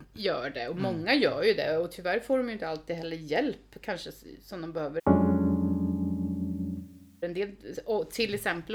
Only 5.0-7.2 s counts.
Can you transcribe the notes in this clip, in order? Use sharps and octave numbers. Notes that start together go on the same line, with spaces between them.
F2 F3 F#3 G#3 C#4 D4